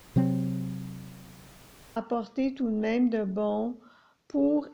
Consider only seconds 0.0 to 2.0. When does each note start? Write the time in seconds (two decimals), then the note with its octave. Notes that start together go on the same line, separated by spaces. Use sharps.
0.16 C3 F#3 C4